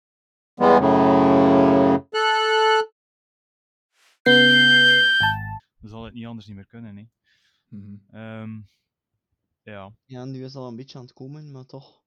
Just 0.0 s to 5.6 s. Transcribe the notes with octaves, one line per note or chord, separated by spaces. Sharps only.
E2 E3 G3 G#3 B3
F#2 A2 C#3
A4 F#6
C#3 B3 G6 C7
G#1 A5